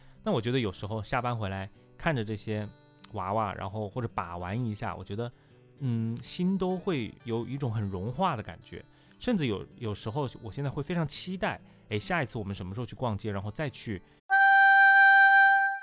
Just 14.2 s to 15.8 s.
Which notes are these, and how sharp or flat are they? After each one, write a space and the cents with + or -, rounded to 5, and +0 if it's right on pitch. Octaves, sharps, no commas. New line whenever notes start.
G5 +0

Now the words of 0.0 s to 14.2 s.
那我觉得有时候下班回来看着这些娃娃，然后或者把玩一下，我觉得，嗯，心都会有一种很融化的感觉。甚至有有时候，我现在会非常期待，哎，下一次我们什么时候去逛街，然后再去